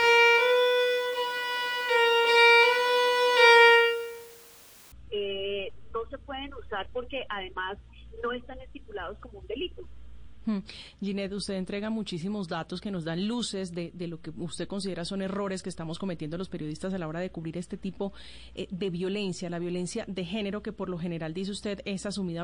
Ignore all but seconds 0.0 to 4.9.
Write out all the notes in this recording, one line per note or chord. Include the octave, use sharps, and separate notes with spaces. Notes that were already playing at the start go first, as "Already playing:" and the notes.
Already playing: A#4
B4
B4
A#4
A#4
B4
A#4